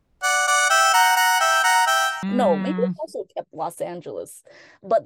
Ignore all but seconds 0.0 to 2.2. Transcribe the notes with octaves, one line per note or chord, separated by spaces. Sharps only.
D5 F#5
D5 F#5
E5 G5
F#5 A#5
F#5 A#5
E5 G5
F#5 A#5
E5 G5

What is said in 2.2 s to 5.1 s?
No, maybe I Mm. also kept Los Angeles, but